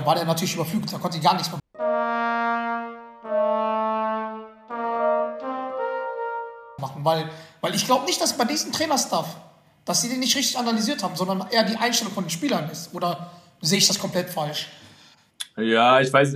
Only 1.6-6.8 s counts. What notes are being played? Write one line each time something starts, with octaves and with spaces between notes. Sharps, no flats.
D#5
A#3 D5
A3 D#5
A#3 D5
D5
D#5
D5
C4 D5
C5
D5
A#4
A#4